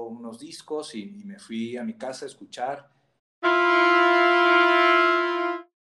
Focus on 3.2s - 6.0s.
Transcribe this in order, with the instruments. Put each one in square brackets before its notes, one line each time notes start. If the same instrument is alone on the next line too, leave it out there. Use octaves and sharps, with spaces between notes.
[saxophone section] E4 F4